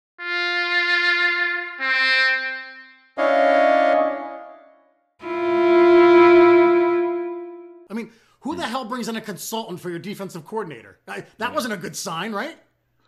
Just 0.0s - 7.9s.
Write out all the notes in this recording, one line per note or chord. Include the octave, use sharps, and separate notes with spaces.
F4
C4
C#4 D4 E4 C#5 D#5 F5
E4 F4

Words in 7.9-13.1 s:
I mean, who the hell brings in a consultant for your defensive coordinator? I, that wasn't a good sign, right?